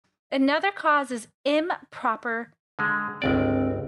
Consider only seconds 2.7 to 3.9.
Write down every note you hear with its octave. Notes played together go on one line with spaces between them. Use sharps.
D3 G#3
G1 C#2 C4 D5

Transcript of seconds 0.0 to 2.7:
Another cause is improper